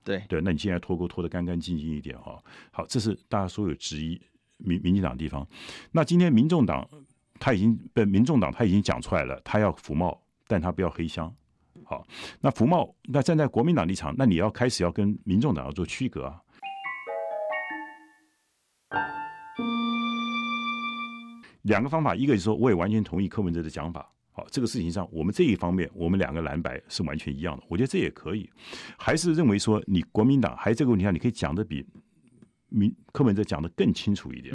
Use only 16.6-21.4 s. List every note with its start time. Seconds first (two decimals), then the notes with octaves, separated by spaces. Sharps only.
16.63 G5 D#7 F7
16.84 C6 C#6 B6 C#7
17.07 A#4 C#5 E5 G#5
17.31 D#5 G#5
17.50 F#5 A5 C#6 A#6 C#7 F7
17.70 D#4 A6
18.92 A5 F6 G6
19.59 A#3 D6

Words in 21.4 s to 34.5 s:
两个方法，一个就是说我也完全同意柯文哲的讲法。好，这个事情上，我们这一方面，我们两个蓝白是完全一样的。我觉得这也可以，还是认为说，你国民党还这个问题上，你可以讲的比民柯文哲讲的更清楚一点。